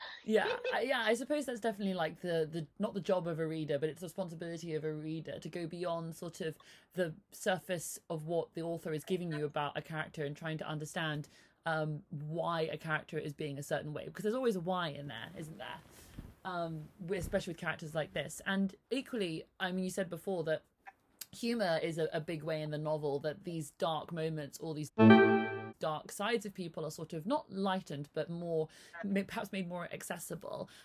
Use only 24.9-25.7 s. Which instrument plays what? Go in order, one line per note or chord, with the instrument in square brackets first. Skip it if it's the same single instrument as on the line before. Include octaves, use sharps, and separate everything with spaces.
[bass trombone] A2 [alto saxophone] A3
[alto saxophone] G4